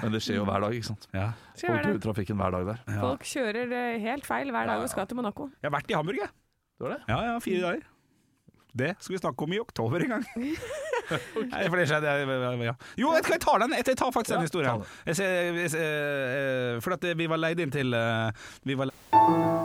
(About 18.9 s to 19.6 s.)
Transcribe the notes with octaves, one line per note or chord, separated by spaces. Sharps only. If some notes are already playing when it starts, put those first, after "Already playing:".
A2 A5
E3
A2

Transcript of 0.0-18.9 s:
men det skjer jo hver dag. ikke sant? Ja. Folk gjør trafikken hver dag der. Folk kjører eh, helt feil hver dag og skal til Monaco. Jeg har vært i Hamburg, jeg. Du har det? Ja, ja, fire dager. Det skal vi snakke om i oktober en gang. Nei, for det skjedde ja. Jo, vet du hva, jeg tar den. Jeg tar faktisk den historien. Jeg ser, jeg ser, eh, for at vi var leid inn til eh, Vi var